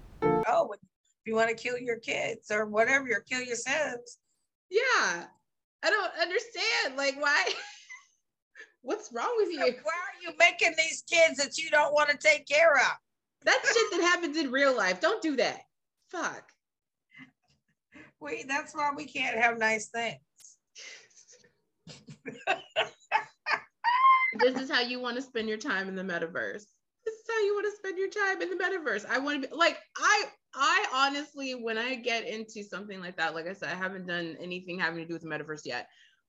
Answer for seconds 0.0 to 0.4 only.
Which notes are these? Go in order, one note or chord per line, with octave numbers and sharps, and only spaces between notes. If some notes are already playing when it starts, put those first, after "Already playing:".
D3 F3 A#3 A4